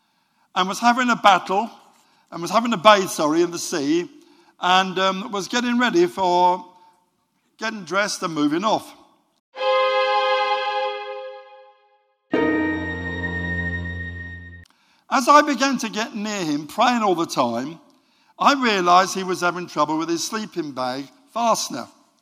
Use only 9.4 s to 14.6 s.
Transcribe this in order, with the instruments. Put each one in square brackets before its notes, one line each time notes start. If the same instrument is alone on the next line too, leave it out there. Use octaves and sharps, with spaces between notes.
[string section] G#4 C5 G#5
[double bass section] F2 [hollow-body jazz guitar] D#4 A4 A#4 [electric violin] A#6